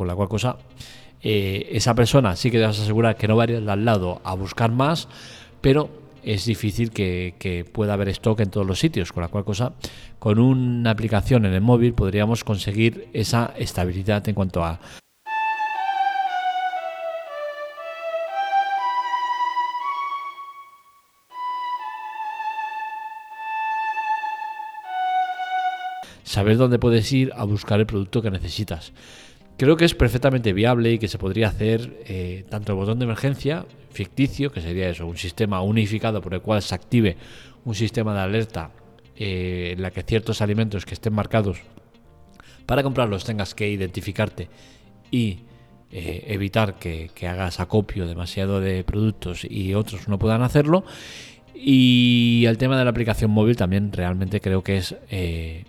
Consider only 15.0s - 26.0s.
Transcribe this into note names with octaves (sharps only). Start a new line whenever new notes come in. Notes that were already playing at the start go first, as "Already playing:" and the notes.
A5
G5
F#5
E5
D5
E5
G5
B5
C#6
B5
A5
A5
F#5
F#5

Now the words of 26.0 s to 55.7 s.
saber dónde puedes ir a buscar el producto que necesitas. Creo que es perfectamente viable y que se podría hacer eh, tanto el botón de emergencia ficticio, que sería eso, un sistema unificado por el cual se active un sistema de alerta eh, en la que ciertos alimentos que estén marcados para comprarlos tengas que identificarte y eh, evitar que, hagas acopio demasiado de productos y otros no puedan hacerlo. Y el tema de la aplicación móvil también realmente creo que es